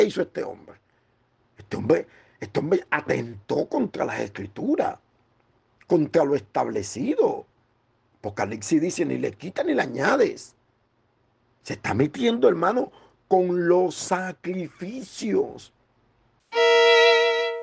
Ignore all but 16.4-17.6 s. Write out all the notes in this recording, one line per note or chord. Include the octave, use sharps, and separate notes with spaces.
A#4 E5